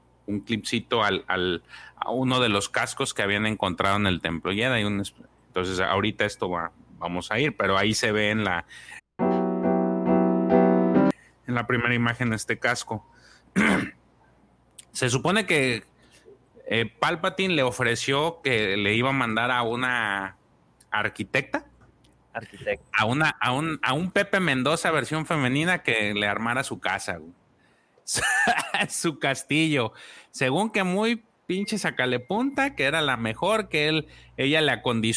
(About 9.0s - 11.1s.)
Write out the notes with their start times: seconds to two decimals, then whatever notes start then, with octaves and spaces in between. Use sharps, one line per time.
9.19 F#3 B3 E4 G4
9.63 F#3 B3 E4 G4
10.06 F#3 B3 E4 G4
10.50 F#3 B3 E4 G4
10.94 D#3 G3 C4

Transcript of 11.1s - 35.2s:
en la primera imagen este casco. se supone que eh, Palpatine le ofreció que le iba a mandar a una arquitecta. Arquitecta. A, una, a, un, a un Pepe Mendoza versión femenina que le armara su casa. su castillo. Según que muy pinche sacale punta, que era la mejor, que él, ella le,